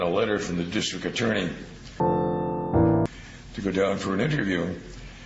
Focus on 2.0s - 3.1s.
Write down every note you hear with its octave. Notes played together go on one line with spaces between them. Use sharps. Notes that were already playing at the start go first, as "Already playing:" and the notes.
Already playing: F1 F2 D3 F3 A3 A5
A1 A2 E3 A#3 D4